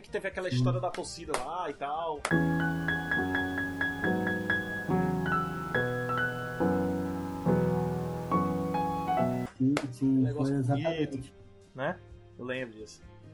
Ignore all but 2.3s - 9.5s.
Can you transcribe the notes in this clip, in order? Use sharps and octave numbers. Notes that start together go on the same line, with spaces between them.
E2 E3 C#4 G#6
F#6
G#6
G#6
F#2 F#3 C#4
G#6
G#6
G#6
G#2 F#3 B3 G#6
G#6
G#6
E2 C#3 F#3 C#4
F#6
E6
B2 B3 G#6
E6
F#6
F#2 E3 B3
E2 B2 F#3 B3
F#2 E3 B3 C#6
G#5
F#5
B2 F#3 E5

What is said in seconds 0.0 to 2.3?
Que teve aquela sim. história da torcida lá e tal.